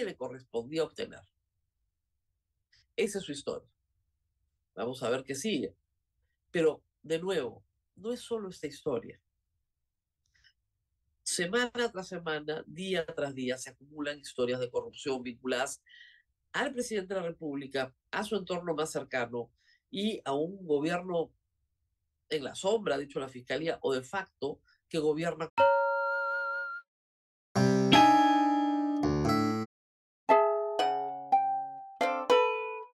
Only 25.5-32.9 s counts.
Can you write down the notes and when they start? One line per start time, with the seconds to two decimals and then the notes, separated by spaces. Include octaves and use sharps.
25.58 C#5 A#5 F6
27.56 C3 G3
27.93 D4 D#4 E5 G#5
29.03 D2
29.25 A2 E5
30.29 G#4 E5 A5
30.79 C#3 F#5
31.32 G5
32.01 C4 D4 A4 F5
32.30 A4 B4 B5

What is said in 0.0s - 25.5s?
le correspondía obtener. Esa es su historia. Vamos a ver qué sigue. Pero, de nuevo, no es solo esta historia. Semana tras semana, día tras día, se acumulan historias de corrupción vinculadas al presidente de la República, a su entorno más cercano y a un gobierno en la sombra, ha dicho la Fiscalía, o de facto, que gobierna